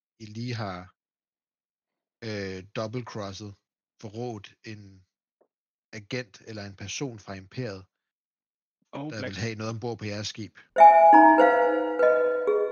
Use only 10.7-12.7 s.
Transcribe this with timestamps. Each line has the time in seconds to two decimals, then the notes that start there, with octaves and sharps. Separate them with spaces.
10.76 C5 E5 G#5
11.13 D#4 A#5
11.38 B4 C5 F5
11.99 B4 D#5
12.47 G#4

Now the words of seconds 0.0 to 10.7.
I lige har øh, dobbeltcrosset, forrådt en agent eller en person fra imperiet, Og der Black vil have noget ombord på jeres skib,